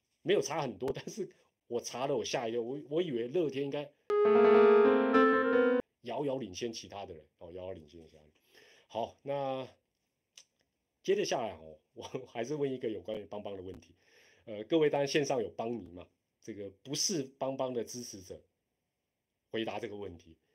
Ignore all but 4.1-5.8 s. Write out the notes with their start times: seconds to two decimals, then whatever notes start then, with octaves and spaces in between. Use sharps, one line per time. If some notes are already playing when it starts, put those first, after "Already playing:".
Already playing: G#4
4.25 A3
4.35 A#3
4.44 A3
4.54 A#3
4.85 C4
5.13 C4 A4
5.33 C4
5.44 A#4
5.53 B3